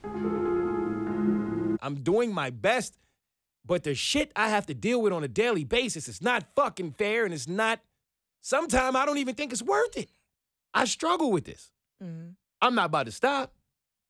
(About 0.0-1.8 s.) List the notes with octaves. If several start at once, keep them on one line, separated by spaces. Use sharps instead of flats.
G#3 G#4
F4
F3 A4
F4
F3 G#4
A2
A2
G#3
F3
A2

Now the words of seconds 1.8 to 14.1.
I'm doing my best. But the shit I have to deal with on a daily basis is not fucking fair and it's not, sometimes I don't even think it's worth it. I struggle with this. Mm-hmm. I'm not about to stop.